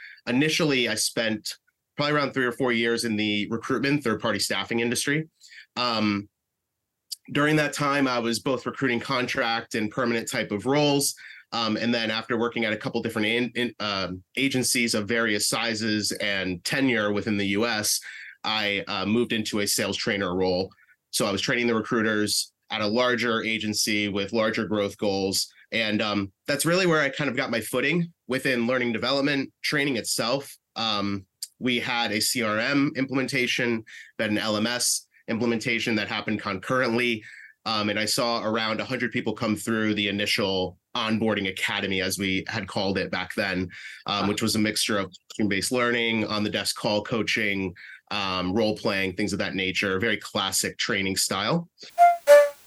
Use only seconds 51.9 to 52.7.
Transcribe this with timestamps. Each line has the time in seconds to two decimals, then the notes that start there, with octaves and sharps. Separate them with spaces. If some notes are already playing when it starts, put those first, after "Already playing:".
51.99 F5
52.28 D5